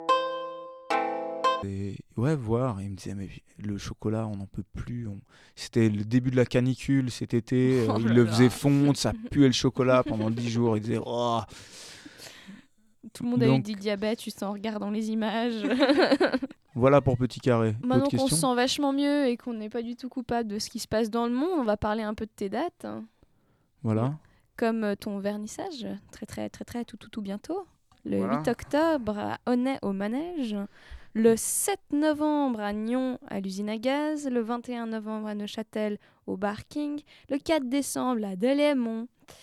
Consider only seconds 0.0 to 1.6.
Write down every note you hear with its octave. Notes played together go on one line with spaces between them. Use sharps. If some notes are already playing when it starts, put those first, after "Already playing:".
Already playing: E3
C5
E3 A3 C4
C5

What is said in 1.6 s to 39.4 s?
Et ouais, voir. Et ils me disaient, mais le chocolat, on n'en peut plus. on- C'était le début de la canicule cet été. Oh euh, ils là le là. faisaient fondre, ça puait le chocolat pendant 10 jours. Ils disaient, oh. Tout le monde a eu du diabète juste en regardant les images. Voilà pour Petit Carré. Maintenant qu'on se sent vachement mieux et qu'on n'est pas du tout coupable de ce qui se passe dans le monde, on va parler un peu de tes dates. Voilà. Comme euh, ton vernissage, très très très très tout tout tout bientôt. Le Voilà. 8 octobre à Honnay au Manège. Le 7 novembre à Nyon à l'usine à gaz. Le 21 novembre à Neuchâtel au Bar King. Le 4 décembre à Delémont.